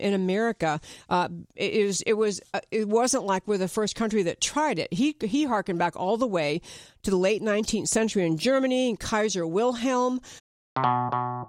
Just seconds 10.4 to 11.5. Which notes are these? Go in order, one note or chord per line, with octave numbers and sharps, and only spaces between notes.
C3
B2
B2